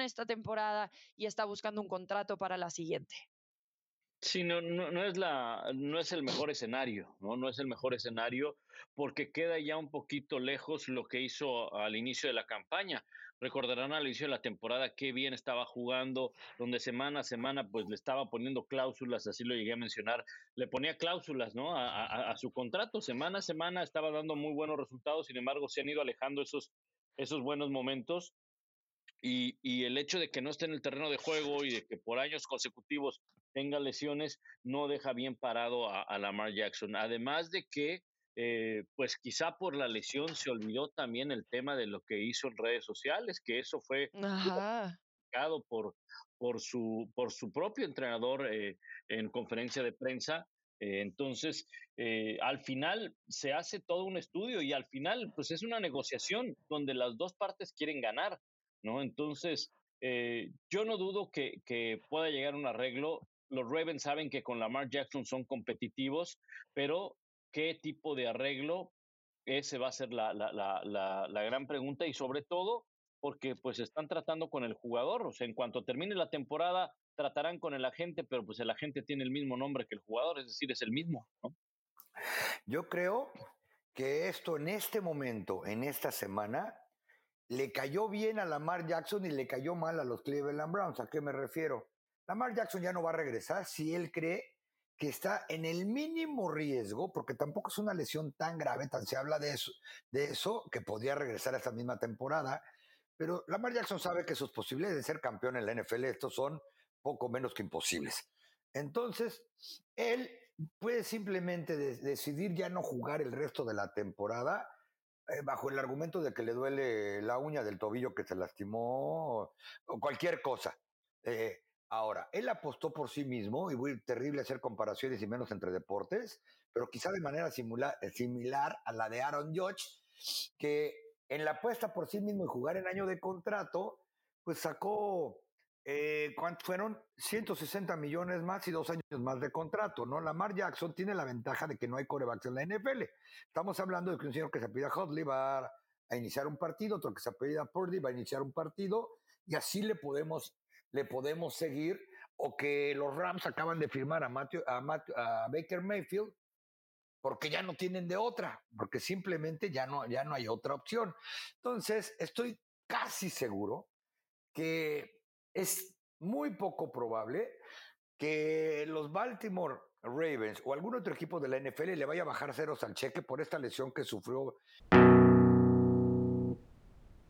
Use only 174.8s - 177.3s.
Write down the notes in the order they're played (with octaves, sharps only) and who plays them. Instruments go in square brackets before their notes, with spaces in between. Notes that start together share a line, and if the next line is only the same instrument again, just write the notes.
[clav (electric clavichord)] F#2 B2